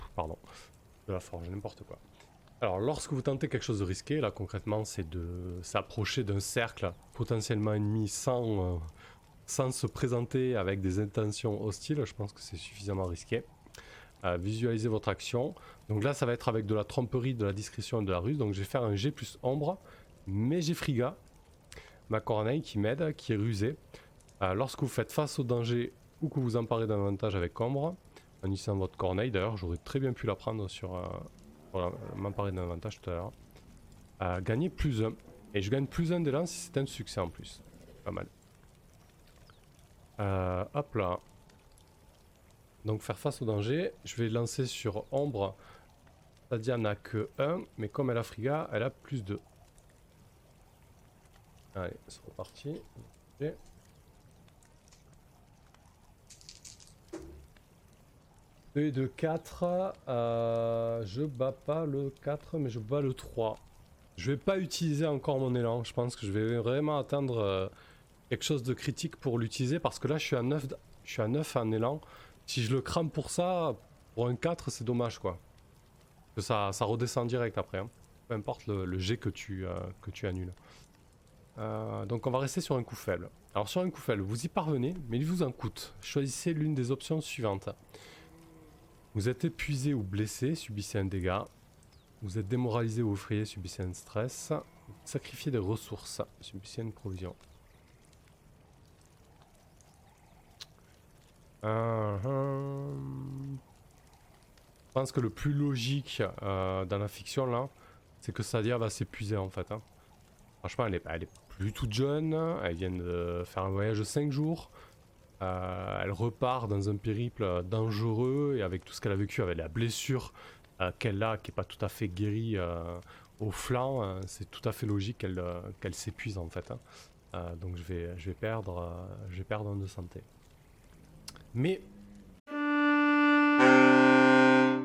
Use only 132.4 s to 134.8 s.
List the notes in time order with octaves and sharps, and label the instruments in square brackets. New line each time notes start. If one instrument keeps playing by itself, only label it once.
[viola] D4
[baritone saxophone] C3